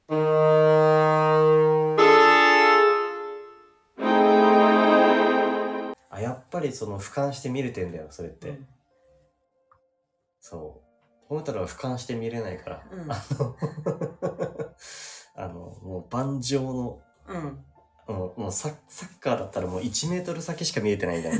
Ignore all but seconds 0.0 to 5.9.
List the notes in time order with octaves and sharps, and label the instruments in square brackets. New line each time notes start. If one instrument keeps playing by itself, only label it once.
[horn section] D#3
D4 F4 G#4 A4
[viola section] A3 C4 D#4 E4 G#4 G5